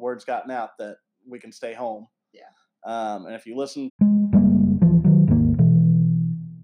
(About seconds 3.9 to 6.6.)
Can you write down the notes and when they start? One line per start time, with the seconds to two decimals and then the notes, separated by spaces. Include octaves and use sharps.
4.01 G#3
4.33 F#1 G3 G#3 A#3
4.82 D1 E3 F3
5.04 D#3 F#3
5.28 G#1 D#2 A#3
5.59 B2 E3